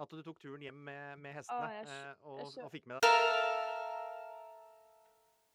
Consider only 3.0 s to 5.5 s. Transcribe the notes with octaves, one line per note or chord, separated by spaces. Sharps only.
A4 A#4 E5 F5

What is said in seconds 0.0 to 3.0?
At du tok turen hjem med, med hestene jeg eh, og, jeg og fikk med